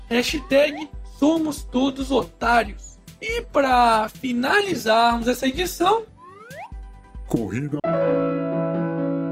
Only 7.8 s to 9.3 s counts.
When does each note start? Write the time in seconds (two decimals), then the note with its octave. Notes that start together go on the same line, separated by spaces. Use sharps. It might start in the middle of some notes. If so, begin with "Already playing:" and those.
7.84 E3 E5
7.93 C#5
8.01 B4
8.07 C#4 C#5
8.30 C#4
8.52 E3
8.74 E3
8.98 C#4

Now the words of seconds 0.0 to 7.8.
Hashtag somos todos otários. E para finalizarmos essa edição, Corrida